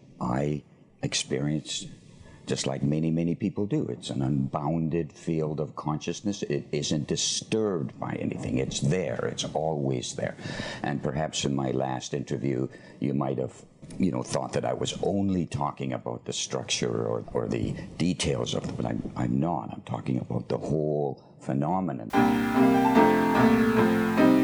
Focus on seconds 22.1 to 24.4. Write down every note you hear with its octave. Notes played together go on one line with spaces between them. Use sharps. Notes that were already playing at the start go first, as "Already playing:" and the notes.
C2 A#2 G3 D4 G5
C3 G3 A#3
F5
G5
A5
F2 C3 F3 A3 D4 A#5
C2 A#2 A3 D6
A2 F3 C4
C3 G3 C4 D#4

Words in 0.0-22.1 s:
I experience just like many, many people do. It's an unbounded field of consciousness. It isn't disturbed by anything. It's there. It's always there. And perhaps in my last interview, you might have, you know, thought that I was only talking about the structure or, or the details of it, but I'm, I'm not. I'm talking about the whole phenomenon.